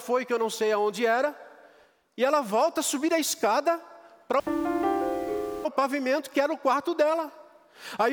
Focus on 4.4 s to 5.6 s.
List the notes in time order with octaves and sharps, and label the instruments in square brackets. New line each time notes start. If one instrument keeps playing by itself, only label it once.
[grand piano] D4 [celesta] E4
[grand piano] F4
[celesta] E4
[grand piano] G4
[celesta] C5
G#4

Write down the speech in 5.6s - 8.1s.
o pavimento que era o quarto dela. Aí